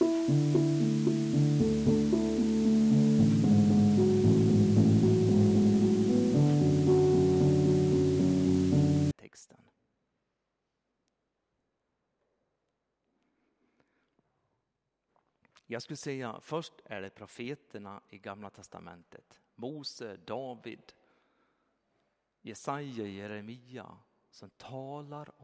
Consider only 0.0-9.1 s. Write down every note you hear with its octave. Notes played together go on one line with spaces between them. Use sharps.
E4
D3
E4
A3
E4
D3
D2
D2
E4
A3
A3
D3
A1
G#2
G#2
F#3
A1
G#2
A1
F#3
G#2
G#2
F#3
B3
D3
F#2
F#3
F#2
D3
F#3
F#2
F#2
F#2
D3